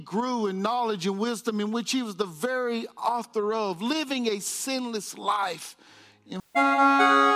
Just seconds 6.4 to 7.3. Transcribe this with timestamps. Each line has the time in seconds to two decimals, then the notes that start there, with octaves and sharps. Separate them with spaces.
6.55 C#4 F5
6.77 C#4
6.99 G#4 F#5